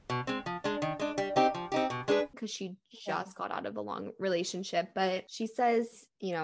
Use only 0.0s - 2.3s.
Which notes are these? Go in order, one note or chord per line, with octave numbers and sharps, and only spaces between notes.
B2
G#3 C4
F3
G#3 D4
D#3
G#3 D4
G3
C4 D#4 G4
F3
C4 D#4 G4
B2
G#3 D4 G#4 B4